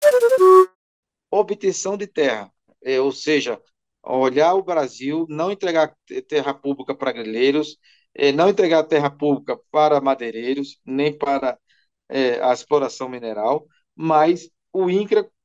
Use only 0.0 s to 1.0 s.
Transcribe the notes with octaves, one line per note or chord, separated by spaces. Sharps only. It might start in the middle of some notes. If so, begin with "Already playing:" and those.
D5
B4
A#4
C5
F#4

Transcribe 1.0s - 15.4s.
obtenção de terra, é, ou seja, olhar o Brasil, não entregar terra pública para grileiros, é, não entregar terra pública para madeireiros, nem para é, a exploração mineral, mas o INCRA